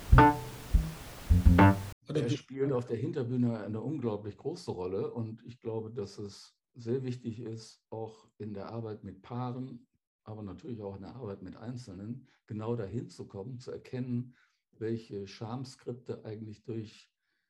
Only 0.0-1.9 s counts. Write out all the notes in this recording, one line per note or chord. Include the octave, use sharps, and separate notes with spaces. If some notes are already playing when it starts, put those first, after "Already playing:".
C3
D3
D#3
F2
F2
G2